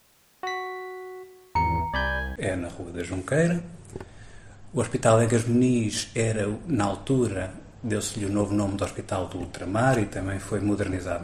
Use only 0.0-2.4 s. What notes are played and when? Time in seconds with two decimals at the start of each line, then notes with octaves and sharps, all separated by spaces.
0.43 F#4 B6
1.55 G#1 E2 A#5 C#7
1.94 C2 D5 G#5 B5 G6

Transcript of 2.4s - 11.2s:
é na Rua da Junqueira. O Hospital Egas Muniz era, na altura, deu-se-lhe o novo nome do Hospital do Ultramar e também foi modernizado